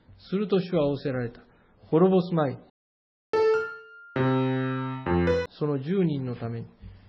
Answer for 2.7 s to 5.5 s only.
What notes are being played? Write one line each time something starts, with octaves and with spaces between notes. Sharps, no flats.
A4
F6
C3
F2
B4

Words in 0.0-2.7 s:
すると主は仰せられた。滅ぼすまい。